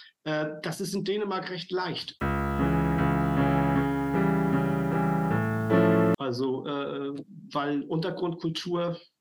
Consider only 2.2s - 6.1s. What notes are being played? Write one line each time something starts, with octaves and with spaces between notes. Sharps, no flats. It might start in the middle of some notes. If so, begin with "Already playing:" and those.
C#2
C#3 E3
C#2
C#3 E3
C#3
E3 G3
C#3
E3 G3
A2
F3 A3 C#4 E4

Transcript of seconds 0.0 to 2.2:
Äh, das ist in Dänemark recht leicht.